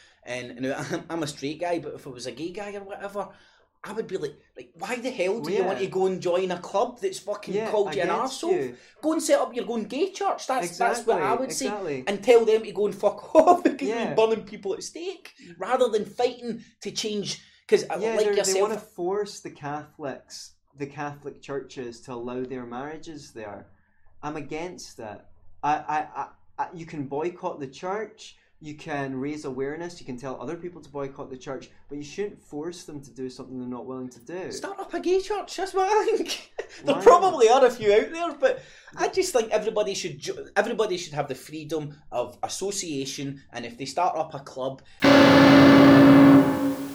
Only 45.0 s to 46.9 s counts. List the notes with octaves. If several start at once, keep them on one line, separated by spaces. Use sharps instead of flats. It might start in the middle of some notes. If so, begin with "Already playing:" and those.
C#4 D4 E4 G4 C5 C#5